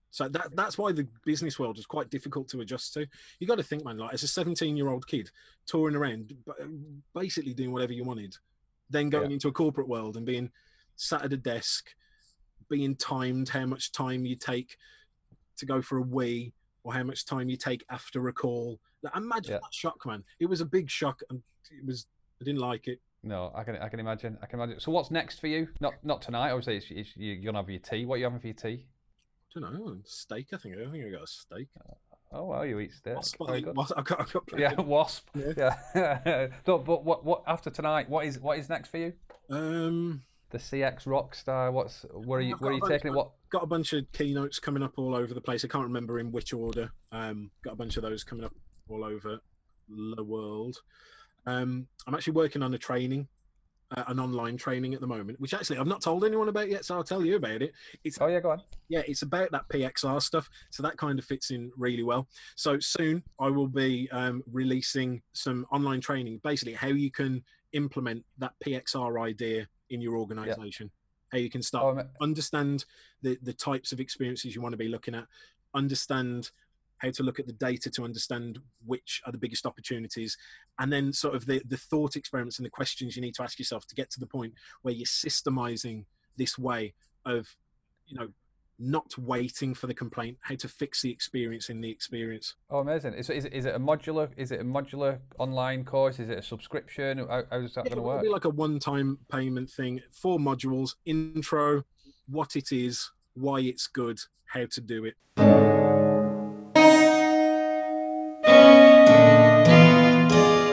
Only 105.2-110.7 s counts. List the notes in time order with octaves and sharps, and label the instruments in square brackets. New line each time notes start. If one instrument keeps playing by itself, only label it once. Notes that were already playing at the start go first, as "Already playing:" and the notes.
[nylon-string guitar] G#2 D3 G#3 A#3 D4 C#5
[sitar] D#4 [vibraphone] D#5 F#5
[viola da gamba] B3 C#4 [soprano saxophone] D#5
[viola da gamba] A#2 D3 [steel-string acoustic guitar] D4 E5
[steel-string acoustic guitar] E3 [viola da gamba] B3 F4
[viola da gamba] F4 D5 [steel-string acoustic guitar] G#4 D#5